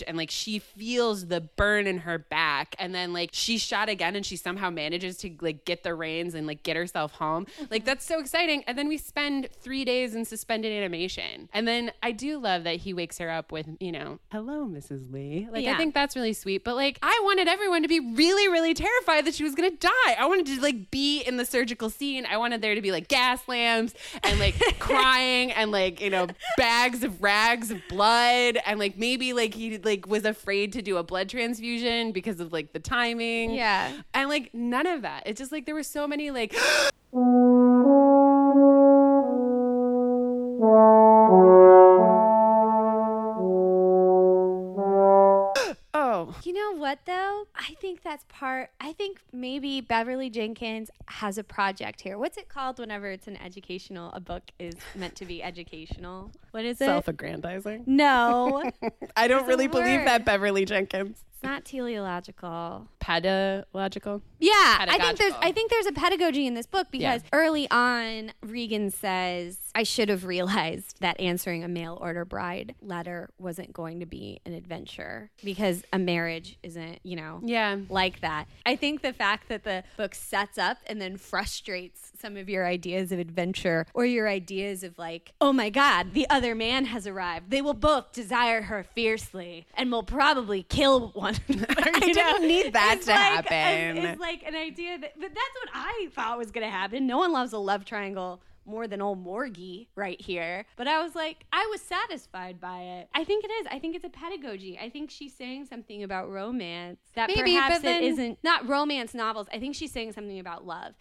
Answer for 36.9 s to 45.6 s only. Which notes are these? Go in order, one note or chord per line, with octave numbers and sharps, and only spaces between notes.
B3
C#4
C#4
B3
A3
F#3
A3
F#3
G3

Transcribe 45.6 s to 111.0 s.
oh. You know what though? I think that's part I think maybe Beverly Jenkins has a project here. What's it called whenever it's an educational, a book is meant to be educational? What is it? Self-aggrandizing. no, I don't really believe that Beverly Jenkins. Not teleological. Pedagogical. Yeah, I think there's I think there's a pedagogy in this book because Yeah. early on Regan says I should have realized that answering a mail order bride letter wasn't going to be an adventure because a marriage isn't, you know, Yeah. like that. I think the fact that the book sets up and then frustrates some of your ideas of adventure or your ideas of like, oh my God, the other man has arrived. They will both desire her fiercely and will probably kill one. I didn't need that to happen. It's like an idea that, but that's what I thought was going to happen. No one loves a love triangle more than old Morgie right here. But I was like, I was satisfied by it. I think it is. I think it's a pedagogy. I think she's saying something about romance that Maybe, perhaps then- it isn't not romance novels. I think she's saying something about love.